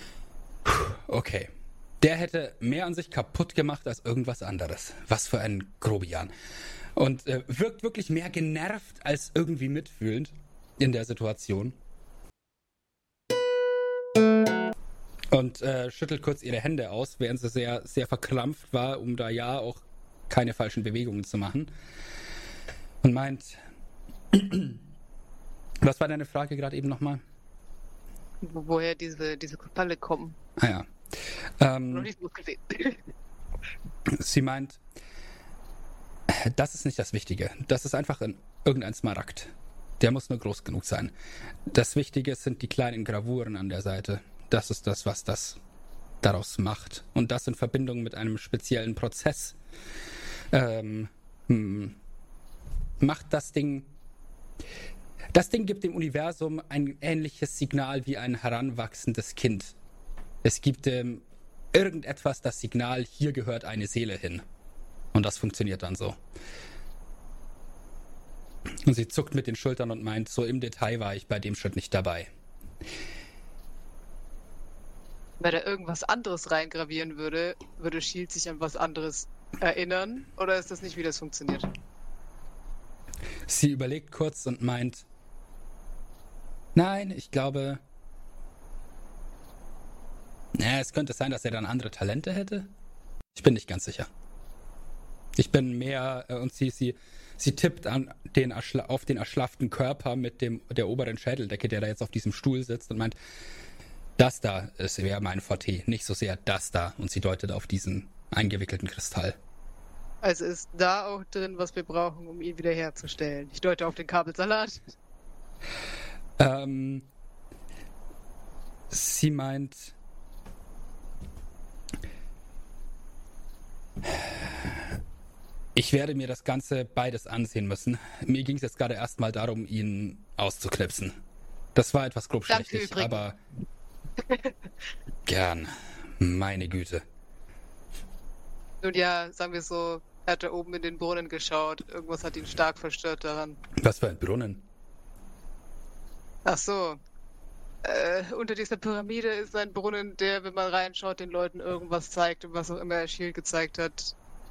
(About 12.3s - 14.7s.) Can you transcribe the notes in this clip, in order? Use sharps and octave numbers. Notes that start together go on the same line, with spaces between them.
B4
A3
F#3